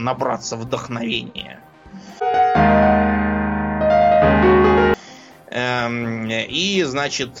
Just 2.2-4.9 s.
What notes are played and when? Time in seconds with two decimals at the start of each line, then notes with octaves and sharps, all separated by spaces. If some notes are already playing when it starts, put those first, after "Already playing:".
Already playing: G#4 A#4 F#5
2.34 F#5
2.55 D#2 D#3 G#3 F5
2.69 D#5
2.83 F#5
3.81 D#5
3.90 F5
4.01 F5
4.11 D#5
4.22 D#2 C#3 G#3 G#4
4.42 F#4
4.64 G#4
4.77 A#4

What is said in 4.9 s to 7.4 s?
Эм, и, значит,